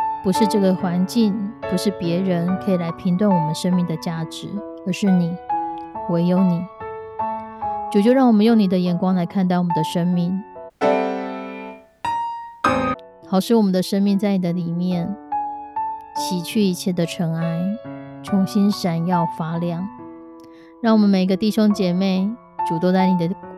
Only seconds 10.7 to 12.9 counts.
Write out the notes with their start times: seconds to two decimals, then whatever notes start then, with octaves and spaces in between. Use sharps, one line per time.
10.81 G3 C4 A4 E5 F#5
12.05 A#5
12.64 A1 E2 C4 C5 D#6 G6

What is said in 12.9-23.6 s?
好使我们的生命在你的里面洗去一切的尘埃，重新闪耀发亮。让我们每个弟兄姐妹，主都在你的